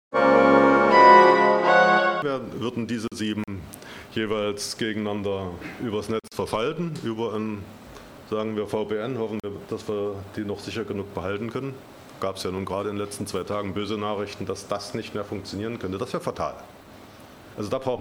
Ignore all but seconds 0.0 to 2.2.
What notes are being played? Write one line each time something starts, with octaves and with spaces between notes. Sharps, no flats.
C#2 A#3 C#4 A#4 C5 D5 C#6
F3 G#3 F#4 B5
F4 C#5 F#5